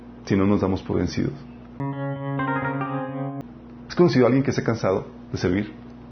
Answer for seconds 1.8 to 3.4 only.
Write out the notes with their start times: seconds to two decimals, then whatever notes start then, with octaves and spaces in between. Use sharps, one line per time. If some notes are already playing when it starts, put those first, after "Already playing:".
Already playing: C#3
1.93 C#4
2.16 C#3
2.39 C4 C5
2.48 A#4
2.56 G#4
2.62 C#3 A#4
2.81 G4
2.85 C4 G#4
3.08 C#3